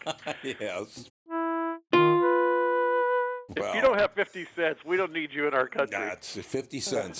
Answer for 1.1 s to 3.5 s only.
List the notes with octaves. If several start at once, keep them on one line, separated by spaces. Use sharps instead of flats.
E4
D#3 F4
B4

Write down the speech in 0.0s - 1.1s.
yes.